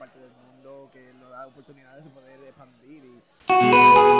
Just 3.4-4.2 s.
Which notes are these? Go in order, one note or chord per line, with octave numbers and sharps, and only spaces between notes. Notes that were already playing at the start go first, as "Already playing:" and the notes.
F#4
B2 G#3
B4
G#4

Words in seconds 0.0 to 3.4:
partes del mundo, que nos da oportunidades de poder expandir y,